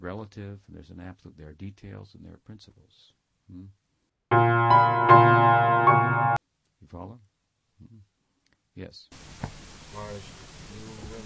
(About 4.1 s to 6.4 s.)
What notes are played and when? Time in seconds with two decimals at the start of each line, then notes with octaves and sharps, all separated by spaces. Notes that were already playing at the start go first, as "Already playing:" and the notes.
4.31 A#2
4.70 B5
5.09 A#2 C6
5.87 A#2 C#6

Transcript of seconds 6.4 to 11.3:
You follow? Hmm? Yes. Maharaj, you were